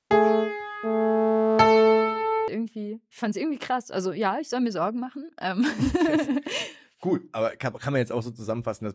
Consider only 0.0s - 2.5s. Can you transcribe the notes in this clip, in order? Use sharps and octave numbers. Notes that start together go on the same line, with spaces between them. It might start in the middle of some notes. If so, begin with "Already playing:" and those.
A3 G#4
A3
A4